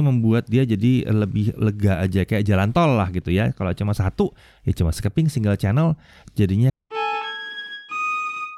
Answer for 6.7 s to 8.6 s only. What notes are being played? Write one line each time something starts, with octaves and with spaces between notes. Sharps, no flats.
A4 G#5
G#6
D#6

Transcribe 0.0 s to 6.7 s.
membuat dia jadi lebih lega aja kayak jalan tol lah gitu ya. Kalau cuma satu ya cuma sekeping single channel jadinya